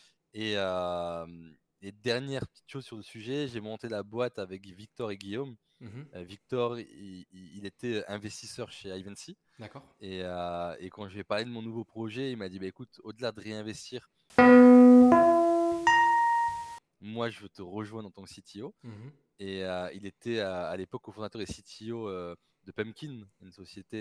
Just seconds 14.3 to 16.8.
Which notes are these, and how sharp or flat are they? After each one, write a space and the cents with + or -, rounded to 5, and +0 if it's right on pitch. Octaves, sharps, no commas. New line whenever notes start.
B3 +10
E4 +45
A#5 +5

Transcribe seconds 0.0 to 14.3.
Et, euh, et dernière petite chose sur le sujet, j'ai monté la boîte avec Victor et Guillaume. Mhm. Euh, Victor, il, était investisseur chez Ivancy. D'accord. Et, euh, et quand je lui ai parlé de mon nouveau projet, il m'a dit bah, écoute, au-delà de réinvestir,